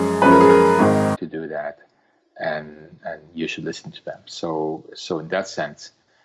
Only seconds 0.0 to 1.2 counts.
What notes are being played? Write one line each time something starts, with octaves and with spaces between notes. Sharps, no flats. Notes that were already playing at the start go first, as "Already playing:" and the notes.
Already playing: F#2 F3 G#3 C#4 G#4
F#2 F3 G#3 C#4 B4
A#4
G#4
A#4
G#1 G#2 D#3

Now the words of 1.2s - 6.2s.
to do that, and and you should listen to them. So, so in that sense